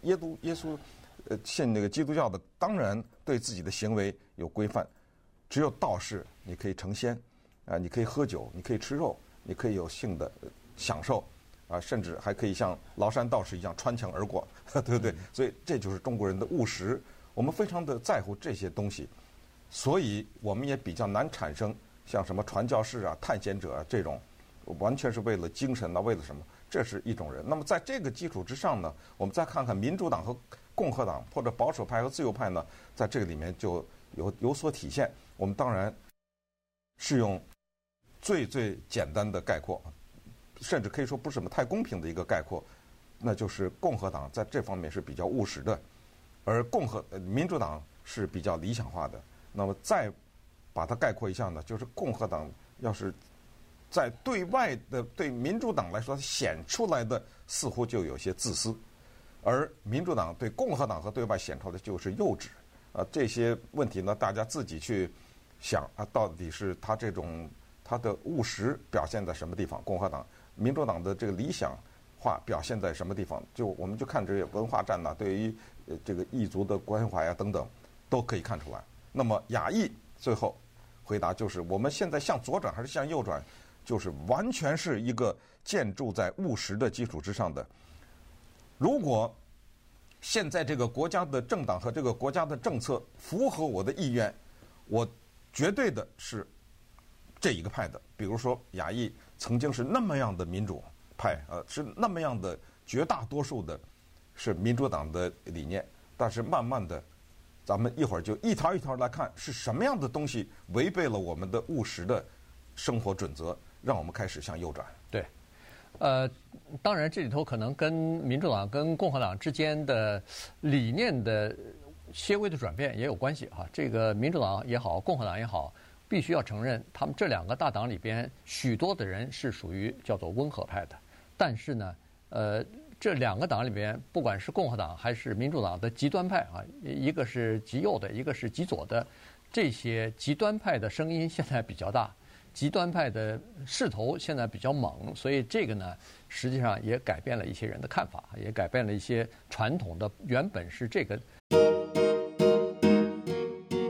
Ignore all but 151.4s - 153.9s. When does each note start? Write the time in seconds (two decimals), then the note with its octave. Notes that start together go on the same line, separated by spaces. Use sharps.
151.51 G#3 D#4 F#4 A#4 D#5
151.95 G#3 D#4 F#4 A#4 D#5
152.39 G#3 D#4 F#4 A#4 D#5
152.82 G#3 D#4 F#4 A#4 D#5
153.27 F#3 A#3 F#4
153.71 F#3 A#3 F#4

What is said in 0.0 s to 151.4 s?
耶稣，耶稣。呃，信那个基督教的，当然对自己的行为有规范。只有道士，你可以成仙，啊，你可以喝酒，你可以吃肉，你可以有性的享受，啊，甚至还可以像崂山道士一样穿墙而过，对不对？所以这就是中国人的务实，我们非常的在乎这些东西，所以我们也比较难产生像什么传教士啊、探险者啊这种，完全是为了精神呢，为了什么？这是一种人。那么在这个基础之上呢，我们再看看民主党和。共和党或者保守派和自由派呢，在这个里面就有有所体现。我们当然是用最最简单的概括，甚至可以说不是什么太公平的一个概括，那就是共和党在这方面是比较务实的，而共和民主党是比较理想化的。那么再把它概括一下呢，就是共和党要是在对外的对民主党来说显出来的似乎就有些自私。而民主党对共和党和对外显出来的就是幼稚，啊，这些问题呢，大家自己去想啊，到底是他这种他的务实表现在什么地方？共和党、民主党的这个理想化表现在什么地方？就我们就看这些文化战呐，对于呃这个异族的关怀啊等等，都可以看出来。那么亚裔最后回答就是：我们现在向左转还是向右转？就是完全是一个建筑在务实的基础之上的。如果现在这个国家的政党和这个国家的政策符合我的意愿，我绝对的是这一个派的。比如说，亚裔曾经是那么样的民主派，呃，是那么样的绝大多数的是民主党的理念。但是慢慢的，咱们一会儿就一条一条来看，是什么样的东西违背了我们的务实的生活准则，让我们开始向右转。对。呃，当然这里头可能跟民主党跟共和党之间的理念的些微的转变也有关系啊。这个民主党也好，共和党也好，必须要承认，他们这两个大党里边许多的人是属于叫做温和派的。但是呢，呃，这两个党里边，不管是共和党还是民主党的极端派啊，一个是极右的，一个是极左的，这些极端派的声音现在比较大。极端派的势头现在比较猛，所以这个呢，实际上也改变了一些人的看法，也改变了一些传统的原本是这个